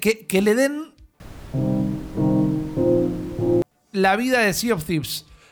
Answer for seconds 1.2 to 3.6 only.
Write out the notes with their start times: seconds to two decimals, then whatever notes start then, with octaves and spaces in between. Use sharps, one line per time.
1.54 C3 D#3 G3
2.15 C3 D#3 G3
2.76 A#2 F3 C4 D#4
3.38 A#2 F3 C4 D#4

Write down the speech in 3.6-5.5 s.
la vida de Sea of Thieves.